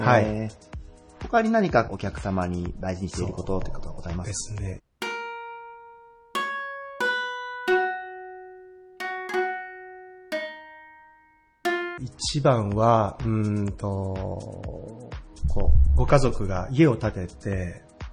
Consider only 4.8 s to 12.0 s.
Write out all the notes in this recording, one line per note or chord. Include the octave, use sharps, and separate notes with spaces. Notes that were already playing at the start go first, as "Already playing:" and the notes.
A#4
C#5
B4
F#4
F#4
G#4
F#4
D#4
F4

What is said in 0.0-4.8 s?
はい他に何かお客様に大事にしていることってことはございまですすね。